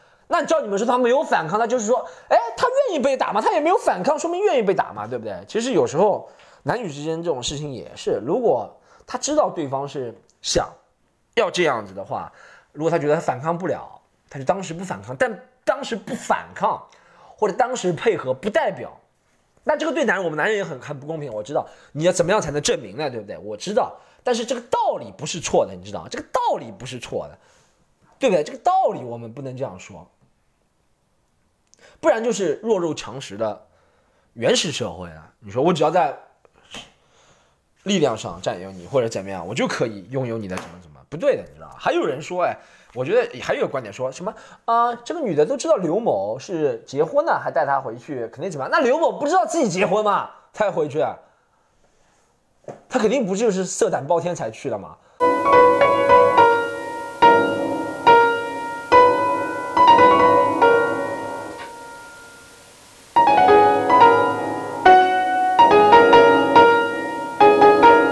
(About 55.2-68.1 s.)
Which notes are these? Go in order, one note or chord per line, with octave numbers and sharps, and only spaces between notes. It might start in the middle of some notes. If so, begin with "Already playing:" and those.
Already playing: B4 B5
C#6
B4 B5
C#5 C#6
B4 B5
A#4 A#5
A#4 A#5
A#4 A#5
B4 B5
B5
A#5
B4 B5
C#6
B4 B5
A#4 A#5
A#5
G#5
F#5
G#4 G#5
B5
A#4 A#5
F#4 F#5
A#5
G#4 G#5
A#4 A#5
A#4 A#5
A#4 A#5
G#4 G#5
G#4 G#5
A#4 A#5